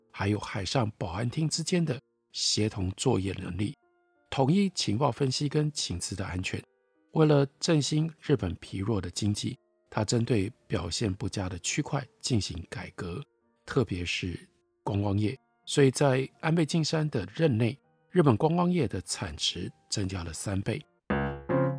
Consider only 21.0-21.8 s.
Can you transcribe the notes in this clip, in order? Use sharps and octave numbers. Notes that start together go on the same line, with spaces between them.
C#2
C#3 F3 C4